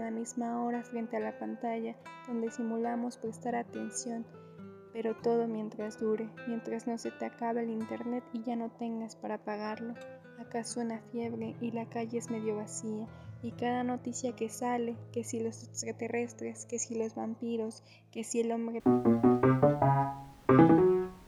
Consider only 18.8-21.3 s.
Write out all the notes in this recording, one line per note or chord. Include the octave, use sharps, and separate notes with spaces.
B2
A#2
B2
C3
D3
C#3
C3
E3
E3
F#3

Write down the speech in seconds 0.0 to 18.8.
la misma hora frente a la pantalla donde simulamos prestar atención. pero todo mientras dure, mientras no se te acabe el internet y ya no tengas para pagarlo. Acá suena fiebre y la calle es medio vacía, y cada noticia que sale, que si los extraterrestres, que si los vampiros, que si el hombre